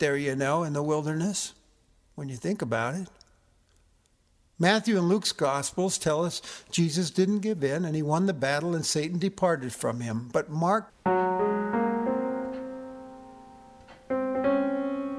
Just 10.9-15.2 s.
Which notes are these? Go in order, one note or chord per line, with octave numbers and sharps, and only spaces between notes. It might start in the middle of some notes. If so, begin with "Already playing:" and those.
F#3
G#3
A#3
C4
C4
C4
C#4